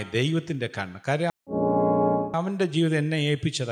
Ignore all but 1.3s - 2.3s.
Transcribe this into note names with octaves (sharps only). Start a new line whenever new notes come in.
A#1 F2 G#3 C#4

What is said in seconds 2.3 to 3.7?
അവന്റെ ജീവിതം എന്നെ ഏൽപ്പിച്ചത്.